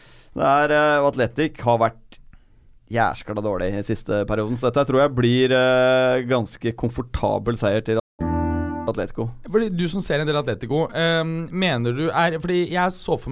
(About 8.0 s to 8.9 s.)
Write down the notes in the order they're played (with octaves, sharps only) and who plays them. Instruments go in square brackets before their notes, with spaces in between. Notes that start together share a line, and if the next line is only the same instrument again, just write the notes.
[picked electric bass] E2 [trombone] D4